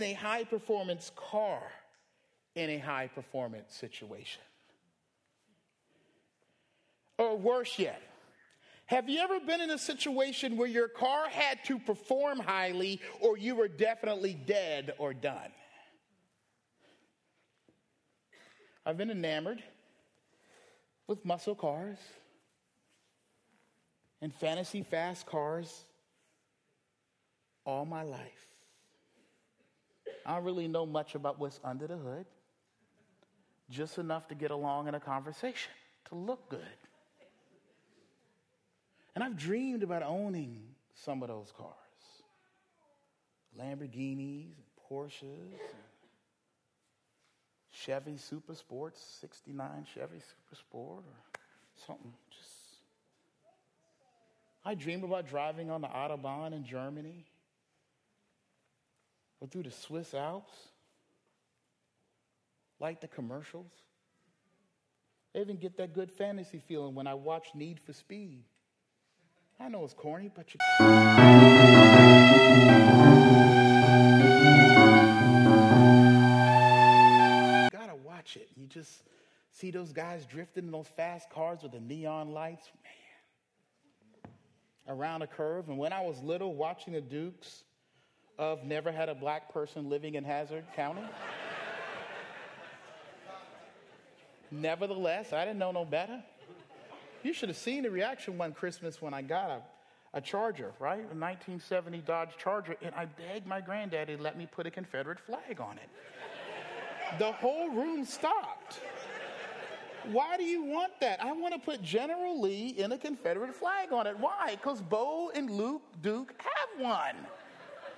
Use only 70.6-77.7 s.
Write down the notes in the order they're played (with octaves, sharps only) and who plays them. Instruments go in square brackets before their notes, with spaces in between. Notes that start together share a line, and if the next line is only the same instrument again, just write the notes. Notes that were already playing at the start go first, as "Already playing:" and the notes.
Already playing: [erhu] F#5
[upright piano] A2
[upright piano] B2 [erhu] E5
[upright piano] C3
B2
A2
B2
C3
B2
[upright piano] A2 [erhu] G5
[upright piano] B2
D3
C3
B2
B2
B2
[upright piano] C3 [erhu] F#5
[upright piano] D3
B2
C3
A2
[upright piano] A2 [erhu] G5
[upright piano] B2
A2
B2
[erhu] A5
G5